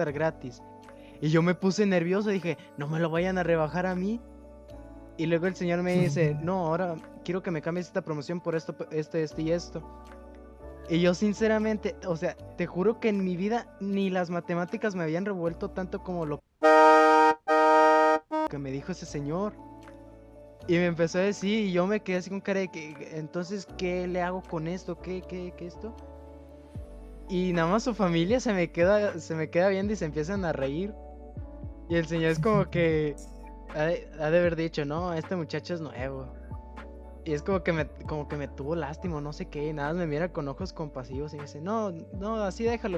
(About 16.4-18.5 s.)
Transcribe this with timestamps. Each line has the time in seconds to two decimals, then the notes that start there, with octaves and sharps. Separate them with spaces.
16.63 D#4 A#4 D#5 G5
17.48 D#4 A#4 D#5 G5
18.32 D#4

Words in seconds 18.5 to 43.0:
que me dijo ese señor. Y me empezó a decir, y yo me quedé así con cara de que, entonces, ¿qué le hago con esto? ¿Qué, qué, qué esto? Y nada más su familia se me queda, se me queda viendo y se empiezan a reír. Y el señor es como que ha de, ha de haber dicho, no, este muchacho es nuevo. Y es como que me, como que me tuvo lástima, no sé qué, nada más me mira con ojos compasivos y me dice, no, no, así déjalo